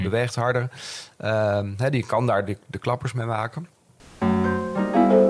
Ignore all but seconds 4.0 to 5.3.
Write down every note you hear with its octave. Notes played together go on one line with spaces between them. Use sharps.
F#2 A3
C5 G6
G3 A#3 D#4
B3 E4 F#4 G#4 F5 A#5
A4 C5 E5